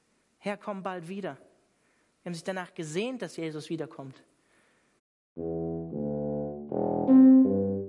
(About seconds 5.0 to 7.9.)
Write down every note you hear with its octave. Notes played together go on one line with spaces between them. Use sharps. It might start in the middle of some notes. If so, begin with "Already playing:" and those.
E2
D2
E1
C4
G2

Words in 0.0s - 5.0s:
Herr, komm bald wieder. Sie haben sich danach gesehnt, dass Jesus wiederkommt.